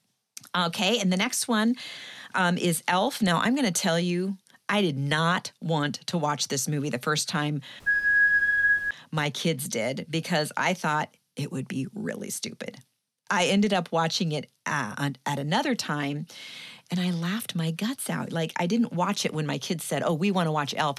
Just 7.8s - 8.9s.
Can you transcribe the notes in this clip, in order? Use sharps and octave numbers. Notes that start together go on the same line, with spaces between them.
G#6